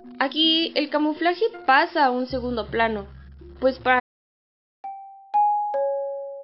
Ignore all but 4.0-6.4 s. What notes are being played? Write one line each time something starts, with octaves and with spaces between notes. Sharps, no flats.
G5
G#5
C#5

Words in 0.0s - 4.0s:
Aquí el camuflaje pasa a un segundo plano, pues para